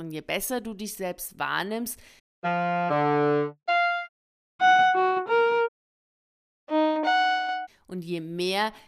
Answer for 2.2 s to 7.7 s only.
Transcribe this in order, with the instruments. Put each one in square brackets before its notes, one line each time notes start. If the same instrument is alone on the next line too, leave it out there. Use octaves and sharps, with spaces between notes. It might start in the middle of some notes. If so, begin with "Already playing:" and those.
[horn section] F3
D3
F5
[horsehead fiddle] F#5
F#4
A#4
[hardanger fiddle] D#4
F#5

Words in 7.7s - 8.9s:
und je mehr